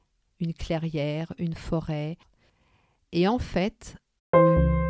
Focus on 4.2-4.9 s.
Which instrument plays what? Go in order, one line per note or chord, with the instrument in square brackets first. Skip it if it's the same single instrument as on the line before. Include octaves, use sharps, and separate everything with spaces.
[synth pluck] E3 [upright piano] C5
[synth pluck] C#2